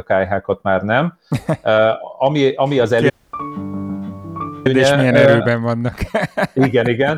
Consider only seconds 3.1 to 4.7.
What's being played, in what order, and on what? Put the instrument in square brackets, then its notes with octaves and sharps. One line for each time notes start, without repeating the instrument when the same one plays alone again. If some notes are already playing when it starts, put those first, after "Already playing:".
[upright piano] D6
D3 C#6
G2
G2
G2
G2
E3
C#6
D3 D6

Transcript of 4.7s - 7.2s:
Kérdés, milyen erőben vannak. igen, igen.